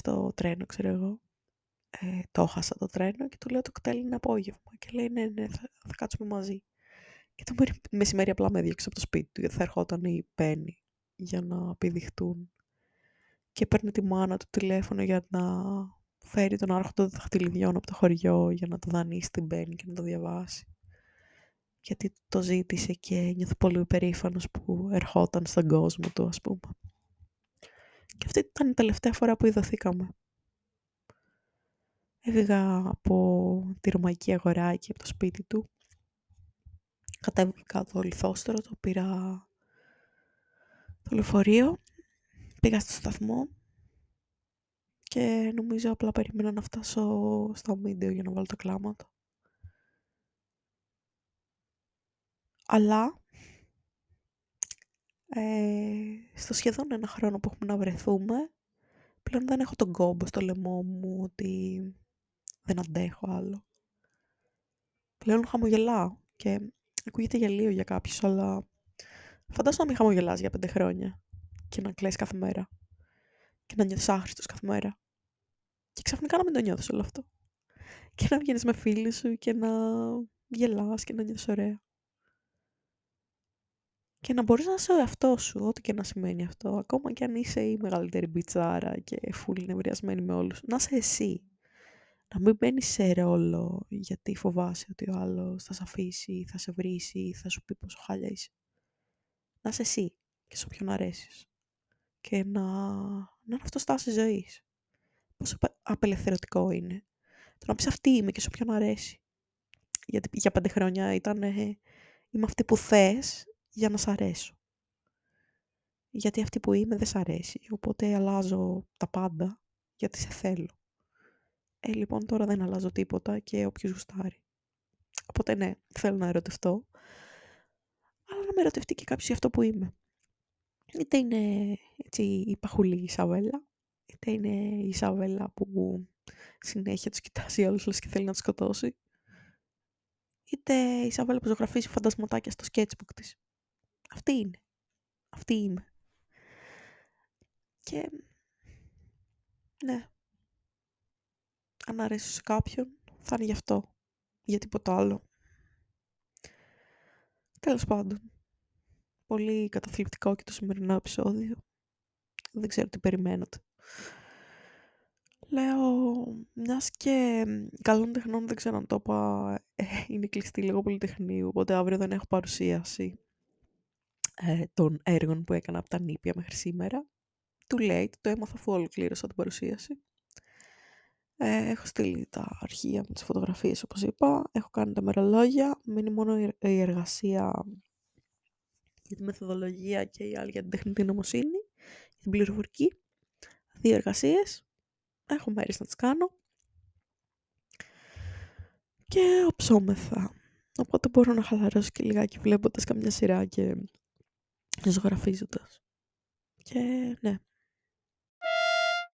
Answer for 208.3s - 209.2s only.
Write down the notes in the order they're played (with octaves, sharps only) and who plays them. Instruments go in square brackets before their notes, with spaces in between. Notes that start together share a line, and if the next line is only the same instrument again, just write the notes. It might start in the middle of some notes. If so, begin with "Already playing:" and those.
[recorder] E5 [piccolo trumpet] F5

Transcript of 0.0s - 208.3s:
το τρένο, ξέρω εγώ ε, το έχασα το τρένο και του λέω το κτέλ είναι απόγευμα. Και λέει ναι, ναι, θα, θα κάτσουμε μαζί. Και το μεσημέρι απλά με έδιωξε από το σπίτι του γιατί θα ερχόταν η Πέννη για να πηδηχτούν. Και παίρνει τη μάνα του τηλέφωνο για να φέρει τον άρχοντο δαχτυλιδιών από το χωριό για να το δανείσει την Πέννη και να το διαβάσει. Γιατί το ζήτησε και νιώθω πολύ υπερήφανος που ερχόταν στον κόσμο του, ας πούμε. Και αυτή ήταν η τελευταία φορά που είδωθήκαμε. Έφυγα από τη ρωμαϊκή αγορά και από το σπίτι του. Κατέβηκα το λιθόστρο, το πήρα το λεωφορείο. Πήγα στο σταθμό και νομίζω απλά περίμενα να φτάσω στο μίντεο για να βάλω το κλάμα του. Αλλά ε, στο σχεδόν ένα χρόνο που έχουμε να βρεθούμε πλέον δεν έχω τον κόμπο στο λαιμό μου ότι δεν αντέχω άλλο. Πλέον χαμογελάω και ακούγεται γελίο για κάποιους, αλλά φαντάζομαι να μην χαμογελάς για πέντε χρόνια και να κλαις κάθε μέρα και να νιώθεις άχρηστος κάθε μέρα. Και ξαφνικά να μην το νιώθεις όλο αυτό. Και να βγαίνεις με φίλοι σου και να γελάς και να νιώθεις ωραία. Και να μπορείς να είσαι ο εαυτός σου, ό,τι και να σημαίνει αυτό, ακόμα και αν είσαι η μεγαλύτερη μπιτσάρα και φούλη νευριασμένη με όλους. Να είσαι εσύ να μην μπαίνεις σε ρόλο γιατί φοβάσαι ότι ο άλλος θα σε αφήσει, θα σε βρήσει, θα σου πει πόσο χάλια είσαι. Να είσαι εσύ και σε όποιον αρέσεις. Και να, να είναι αυτός στάση ζωής. Πόσο απελευθερωτικό είναι. Το να πεις αυτή είμαι και σε όποιον αρέσει. Γιατί για πέντε χρόνια ήταν είμαι αυτή που θες για να σ' αρέσω. γιατί αυτή που είμαι δεν σ' αρέσει, οπότε αλλάζω τα πάντα γιατί σε θέλω. Ε, λοιπόν, τώρα δεν αλλάζω τίποτα και όποιος γουστάρει. Οπότε ναι, θέλω να ερωτευτώ. Αλλά να με ερωτευτεί και κάποιος για αυτό που είμαι. Είτε είναι έτσι η παχουλή Ισαβέλα, είτε είναι η Ισαβέλα που συνέχεια τους κοιτάζει όλους και θέλει να τους σκοτώσει, είτε η Ισαβέλα που ζωγραφίζει φαντασματάκια στο sketchbook της. Αυτή είναι. Αυτή είμαι. Και ναι, αν αρέσει σε κάποιον, θα είναι γι' αυτό. Για τίποτα άλλο. Τέλος πάντων. Πολύ καταθλιπτικό και το σημερινό επεισόδιο. Δεν ξέρω τι περιμένετε. Λέω, μιας και καλών τεχνών δεν ξέρω αν το είπα, ε, είναι κλειστή λίγο πολυτεχνείου, οπότε αύριο δεν έχω παρουσίαση ε, των έργων που έκανα από τα νήπια μέχρι σήμερα. Too late, το έμαθα αφού ολοκλήρωσα την παρουσίαση. Ε, έχω στείλει τα αρχεία με τις φωτογραφίες όπως είπα. Έχω κάνει τα μερολόγια. Μένει μόνο η εργασία για τη μεθοδολογία και η άλλη για την τεχνητή νομοσύνη, για την πληροφορική. Δύο εργασίες. Έχω μέρες να τις κάνω. Και οψόμεθα. Οπότε μπορώ να χαλαρώσω και λιγάκι βλέποντας καμιά σειρά και ζωγραφίζοντας. Και ναι.